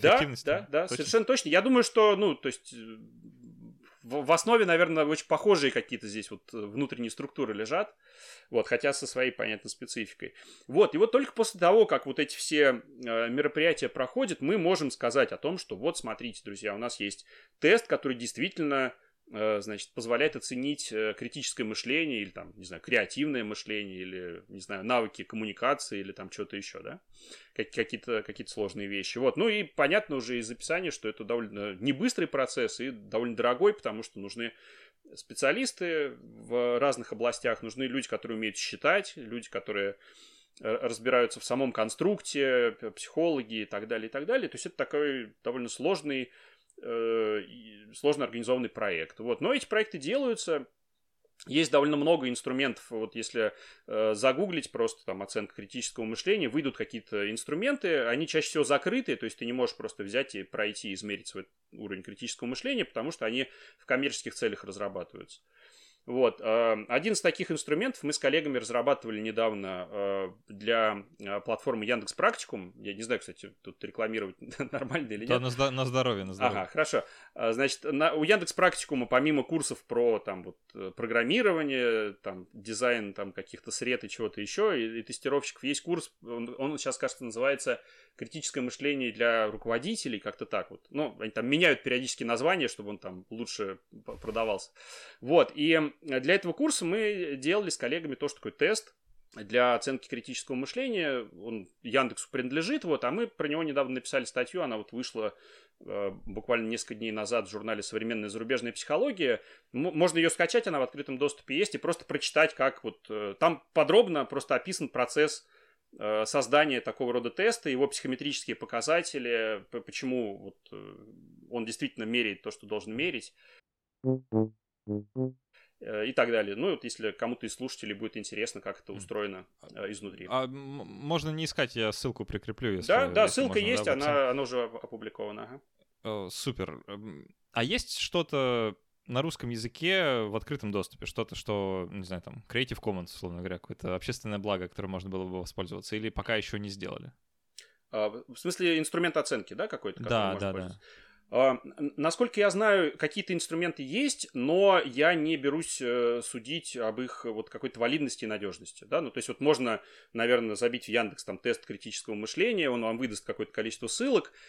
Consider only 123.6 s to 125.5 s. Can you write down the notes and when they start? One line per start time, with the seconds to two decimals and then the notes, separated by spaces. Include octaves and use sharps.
124.04 C3
124.33 A2
124.88 G#2
125.16 C3